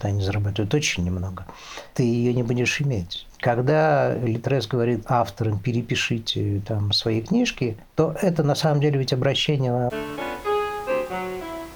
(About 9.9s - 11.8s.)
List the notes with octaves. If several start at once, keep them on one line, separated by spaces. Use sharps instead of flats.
D3 A3
B3 C#4 D4 F4 A4
G#4
D2 C4 G4 C5
F#3
E4